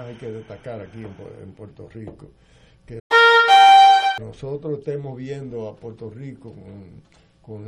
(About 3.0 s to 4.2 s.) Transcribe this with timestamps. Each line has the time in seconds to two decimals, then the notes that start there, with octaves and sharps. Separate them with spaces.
3.12 A#4
3.49 G5